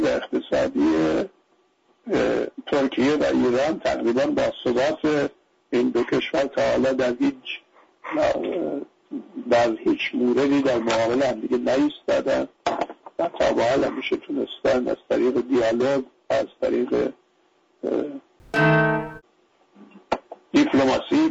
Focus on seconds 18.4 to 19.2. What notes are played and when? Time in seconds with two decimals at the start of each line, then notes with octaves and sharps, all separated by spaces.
18.54 D#3 A3